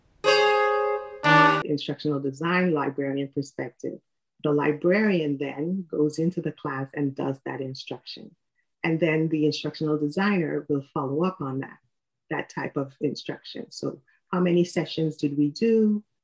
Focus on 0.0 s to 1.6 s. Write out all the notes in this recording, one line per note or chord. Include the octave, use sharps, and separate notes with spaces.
G#4 C5 C#5
D#2 D4